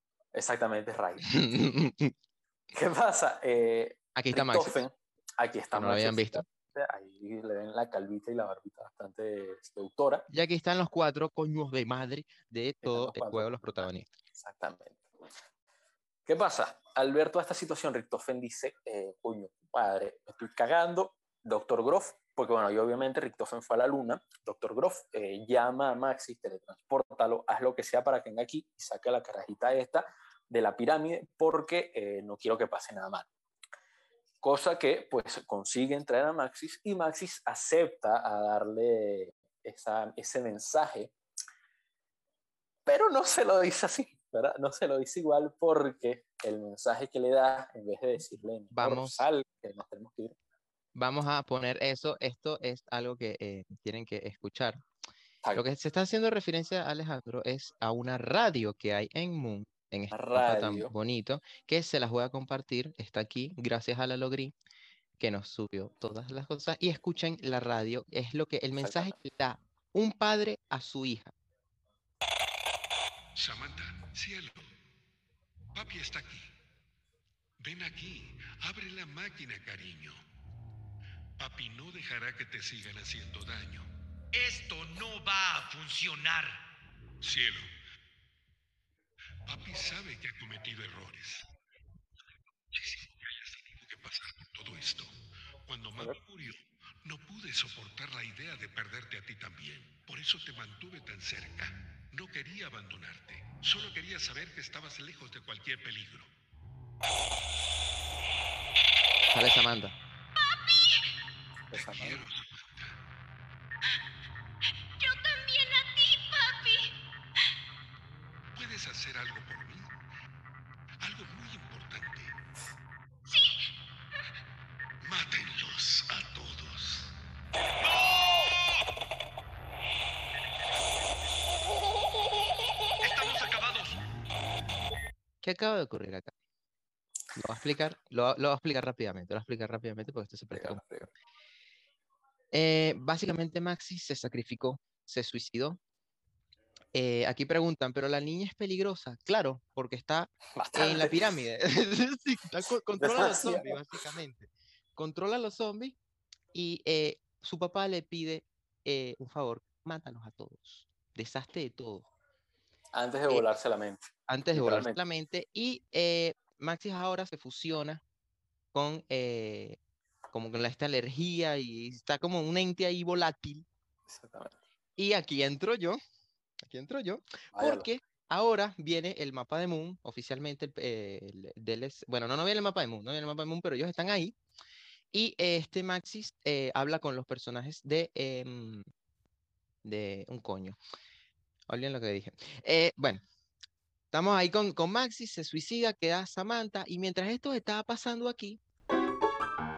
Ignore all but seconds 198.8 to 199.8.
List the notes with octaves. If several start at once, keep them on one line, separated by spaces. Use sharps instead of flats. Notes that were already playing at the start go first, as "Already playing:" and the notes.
C4 E4 F#4 G4 C5 C#5
C#6
A4 C#5 A5
D6 E6 G6
D#2